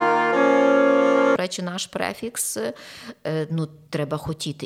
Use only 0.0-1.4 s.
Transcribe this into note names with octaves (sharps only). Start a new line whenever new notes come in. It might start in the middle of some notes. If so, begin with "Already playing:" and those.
Already playing: D#3 A#3 F4
F3 A#3 C#4